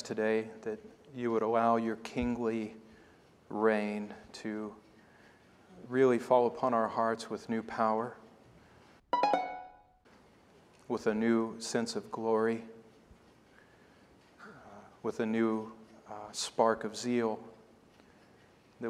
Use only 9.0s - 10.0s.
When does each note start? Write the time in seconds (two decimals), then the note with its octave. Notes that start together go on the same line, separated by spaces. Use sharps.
9.13 B5
9.23 G#5
9.33 F#5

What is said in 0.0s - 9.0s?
today, that you would allow your kingly reign to really fall upon our hearts with new power,